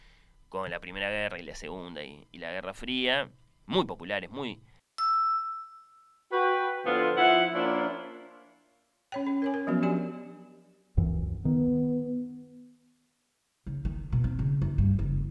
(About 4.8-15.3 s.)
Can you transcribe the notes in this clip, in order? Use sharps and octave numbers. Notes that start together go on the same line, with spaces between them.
E6
F#4 B4 G5
A2 D3 F3 B3 F4
F3 E4 F#5
F3 A#3 C#4 D4 E4 F4
C#4 C#5 G5
C#4
A#4 C#5 G#5
A#4
F3 F#3 B3 C#4 F#4
D4 G4 D5 G#5
C#2 F#2 E3
D#3 B3
C#3
D#3
B2
C4
C#3
F#2
G2
F#1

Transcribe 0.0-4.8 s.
con la Primera Guerra y la Segunda y, la Guerra Fría, muy populares, muy